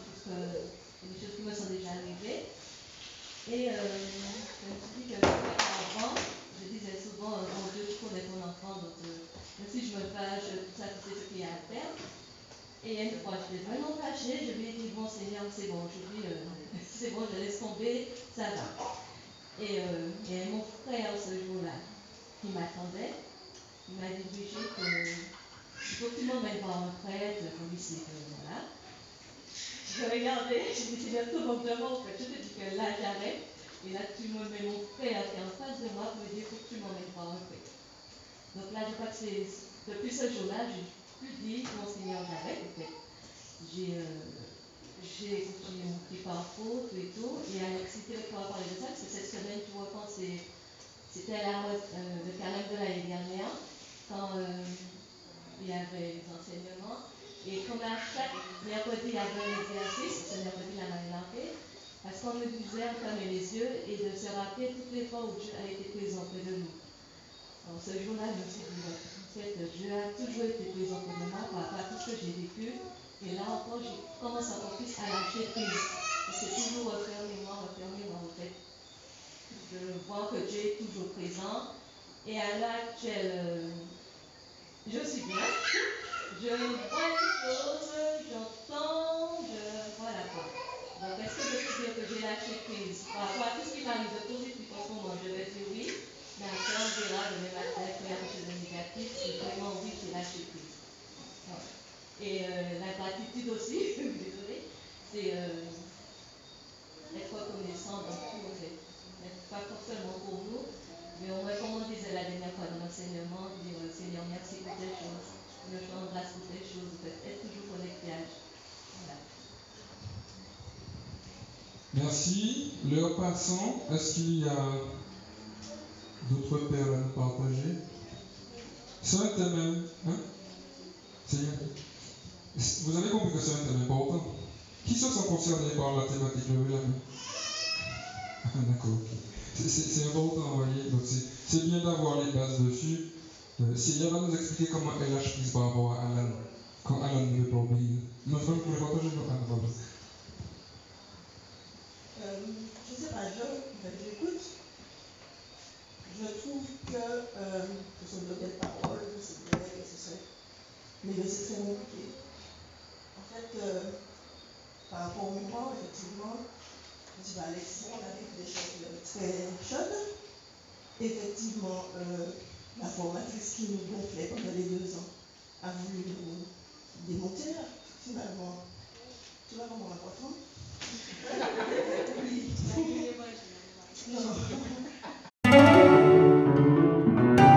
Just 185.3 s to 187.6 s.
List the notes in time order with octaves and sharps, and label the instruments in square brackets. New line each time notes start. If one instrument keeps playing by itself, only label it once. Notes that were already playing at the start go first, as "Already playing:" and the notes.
[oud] B3
C#4
D4
E4
[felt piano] E3 [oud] F#4
[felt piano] D3
D3
C#3
D3
E3
A2
B2
[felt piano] C#3 [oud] G4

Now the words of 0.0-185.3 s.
tout ce que, des choses qui me sont déjà arrivées. Et euh, je me suis dit que avant, je disais souvent, euh, mon Dieu, tu connais ton enfant, donc euh, même si je me fâche, tout ça, sais ce qu'il y a à faire. Et une fois, j'étais vraiment fâchée, je lui ai dit, bon Seigneur, c'est bon, aujourd'hui, euh, c'est bon, je laisse tomber, ça va. Et euh, mon frère ce jour-là qui m'attendait. Il m'a dit, Brigitte, il faut que tu m'emmènes voir un prêtre, pour lui, c'est voilà. Je regardais, dit, c'est bientôt mon demande, en fait. Je te dis que là, j'arrête. Et là, tu me mets mon frère qui est en face de moi pour me dire, faut que tu m'emmènes voir un prêtre. Donc là, je crois que c'est, depuis ce jour-là, j'ai plus dit, mon Seigneur, j'arrête, en fait. J'ai, euh, j'ai, j'ai pris par faute et tout. Et Alexis qui va parler de ça, parce que cette semaine, tu vois, quand c'était la, euh, le carême de l'année dernière, quand euh, il y avait les enseignements. Et comme à chaque mercredi, il y avait un exercice, ce mercredi, la m'avait marqué, parce qu'on nous disait de fermer les yeux et de se rappeler toutes les fois où Dieu a été présent près de nous. Alors ce jour-là, je me suis dit, fait, Dieu a toujours été présent de moi par rapport à tout ce que j'ai vécu. Et là encore, je commence encore plus à lâcher prise. C'est toujours refaire mémoire, refaire mémoire, en fait. De voir que Dieu est toujours présent. Et à l'heure actuelle, euh, je suis bien. Je vois les choses, j'entends, je. Voilà quoi. Donc, est-ce que je peux dire que j'ai lâché prise? Par rapport à tout ce qui m'arrive de positif en ce je vais dire oui. Mais après, on verra demain matin qu'il y a quelque chose de négatif. C'est vraiment oui, j'ai lâché prise. Et euh, la gratitude aussi, désolée, c'est euh, être reconnaissant dans tout, en. Pas forcément pour nous, mais au moins, comme on disait la dernière fois dans l'enseignement, dire euh, Seigneur, merci pour telle chose, je te rends grâce pour telle chose, être toujours connecté à. Voilà. Merci. L'heure passant, est-ce qu'il y a d'autres perles à nous partager C'est un thème, hein Seigneur Vous avez compris que c'est un thème important. Qui se sont concernés par la thématique Levez la main. D'accord. C'est- important, vous voyez. Donc c'est bien d'avoir les bases dessus. Euh, va nous expliquer comment elle lâche prise par rapport à Alan. Quand Alan ne veut pas obéir. Non, que vous voulez partager, non Ah, pardon. Euh, je sais pas, je, j'écoute. Je trouve que euh, ce sont de belles paroles, c'est vrai que ce serait. Mais c'est très compliqué. En fait, euh, par rapport au moment, effectivement, je dis, bah, Alexis, on a vécu des choses très chaudes. Effectivement, euh, la formatrice qui nous gonflait pendant les deux ans a voulu nous démonter, finalement. Tu vois comment on va comprendre oui. Non.